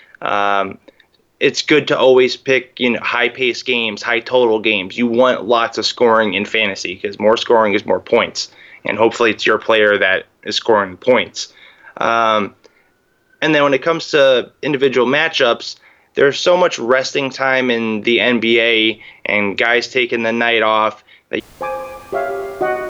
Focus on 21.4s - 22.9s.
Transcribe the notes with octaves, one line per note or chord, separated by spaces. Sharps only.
C5 G#5 D6
G4 C#5 E5 F5
F#4 D#5 F#5